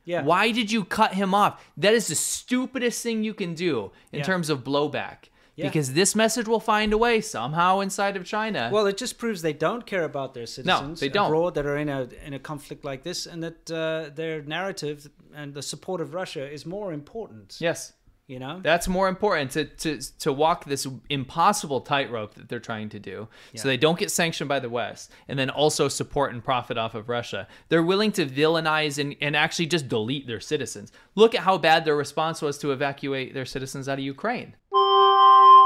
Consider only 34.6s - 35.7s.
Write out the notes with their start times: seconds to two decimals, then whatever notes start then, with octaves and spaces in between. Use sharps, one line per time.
34.74 G4 C6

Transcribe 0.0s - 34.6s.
Yeah. Why did you cut him off? That is the stupidest thing you can do in Yeah. terms of blowback. Yeah. Because this message will find a way somehow inside of China. Well, it just proves they don't care about their citizens no, they don't. abroad that are in a in a conflict like this, and that uh, their narrative and the support of Russia is more important. yes. You know, That's more important to, to to walk this impossible tightrope that they're trying to do, so they don't get sanctioned by the West, and then also support and profit off of Russia. They're willing to villainize and, and actually just delete their citizens. Look at how bad their response was to evacuate their citizens out of Ukraine.